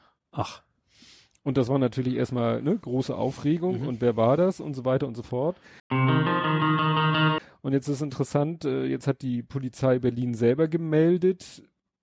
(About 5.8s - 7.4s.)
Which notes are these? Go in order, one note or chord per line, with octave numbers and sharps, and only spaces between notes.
C3
D#3
F3
D#3
D#3
D#3
D#3
D#3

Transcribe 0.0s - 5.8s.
Ach. Und das war natürlich erstmal ne, große Aufregung Mhm. und wer war das und so weiter und so fort.